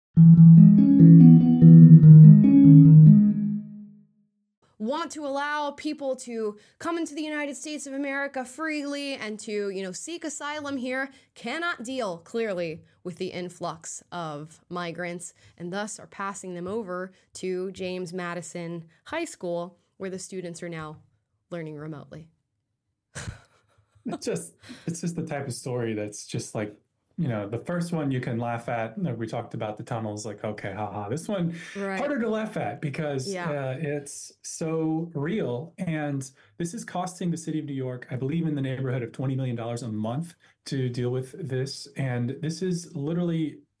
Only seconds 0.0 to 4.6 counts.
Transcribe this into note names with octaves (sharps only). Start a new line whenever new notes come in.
E3
E3
G#3
C#4
E3
B3
B3
E3
D#3
D#3
G#3
C#4
D#3
D#3
G#3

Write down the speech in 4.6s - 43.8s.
want to allow people to come into the United States of America freely and to, you know, seek asylum here cannot deal clearly with the influx of migrants and thus are passing them over to James Madison High School where the students are now learning remotely. it's just it's just the type of story that's just like you know, the first one you can laugh at. We talked about the tunnels, like, okay, haha. This one right. harder to laugh at because yeah. uh, it's so real. And this is costing the city of New York, I believe, in the neighborhood of $20 million a month to deal with this. And this is literally